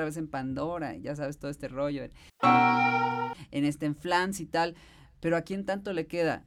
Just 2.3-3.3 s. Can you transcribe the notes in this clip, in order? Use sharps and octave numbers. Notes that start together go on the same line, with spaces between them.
B2 A#4 F#5 G5 C#6 E6